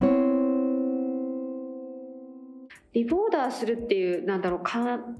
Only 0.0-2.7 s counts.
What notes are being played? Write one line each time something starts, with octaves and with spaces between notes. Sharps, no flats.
B3 C4 E4 C5 C#5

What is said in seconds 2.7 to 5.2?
リボーダーするっていうなんだろうか